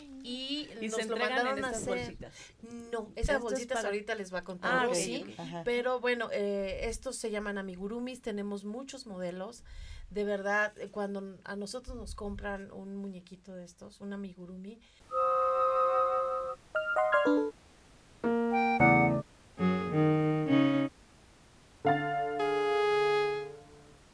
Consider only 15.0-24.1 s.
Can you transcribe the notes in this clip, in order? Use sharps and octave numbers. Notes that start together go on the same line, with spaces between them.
F#4 C5 D#6 E6
D#5 F6
D#5 F#5 C6
D5 C6 F6 G#6
D4 B4
A4
A#3
G5
E2 C#3 A3 D5 F#5
F#2 F#3 G#4
D#3
C#3 C#4 D#4
D3 F5 A6
G#4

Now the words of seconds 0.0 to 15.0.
y, nos lo mandaron a hacer. Bolsitas? No, esas bolsitas ahorita les va a contar ah, sí, pero bueno, eh, estos se llaman amigurumis, tenemos muchos modelos. De verdad, eh, cuando a nosotros nos compran un muñequito de estos, un amigurumi,